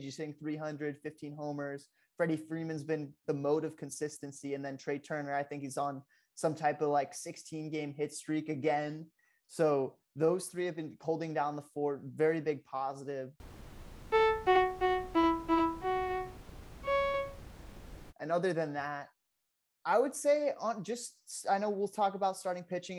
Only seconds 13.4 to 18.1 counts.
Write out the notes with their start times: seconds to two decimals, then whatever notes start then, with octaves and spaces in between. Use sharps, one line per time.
14.13 A4
14.47 F#4
14.81 F#4
15.15 E4
15.49 E4
15.83 F#4
16.85 C#5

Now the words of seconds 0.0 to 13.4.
He's hitting 300, 15 homers. Freddie Freeman's been the mode of consistency. And then Trea Turner, I think he's on some type of like 16 game hit streak again. So those three have been holding down the fort, very big positive.